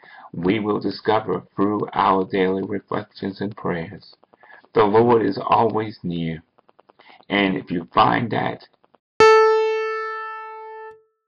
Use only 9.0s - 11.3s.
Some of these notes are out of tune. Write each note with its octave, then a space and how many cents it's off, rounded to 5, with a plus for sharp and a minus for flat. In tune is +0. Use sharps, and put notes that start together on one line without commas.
A4 -5